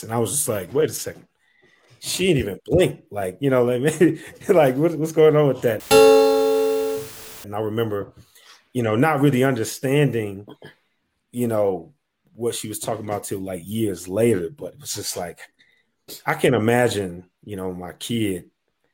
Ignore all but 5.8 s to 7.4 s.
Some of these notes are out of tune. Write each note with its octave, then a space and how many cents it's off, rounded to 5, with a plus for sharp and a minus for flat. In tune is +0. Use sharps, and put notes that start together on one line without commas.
C#4 -20 A4 +0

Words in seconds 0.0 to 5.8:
And I was just like, wait a second. She didn't even blink. Like, you know, like, like what, what's going on with that?